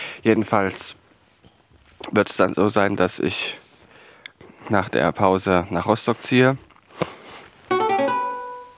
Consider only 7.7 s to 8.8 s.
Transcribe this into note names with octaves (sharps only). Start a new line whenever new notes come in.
F#4
A4
G4
C#4
B4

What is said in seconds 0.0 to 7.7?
Jedenfalls wird es dann so sein, dass ich nach der Pause nach Rostock ziehe.